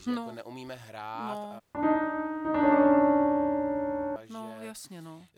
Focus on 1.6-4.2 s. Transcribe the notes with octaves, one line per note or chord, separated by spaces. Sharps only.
D4
D#4
D#4
D4
C#4
D4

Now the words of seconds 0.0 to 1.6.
že no. jako neumíme hrát no,